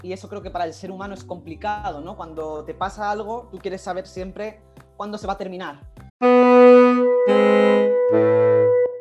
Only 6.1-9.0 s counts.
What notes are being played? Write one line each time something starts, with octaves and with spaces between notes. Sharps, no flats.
B3
B4
G#3 C4
A2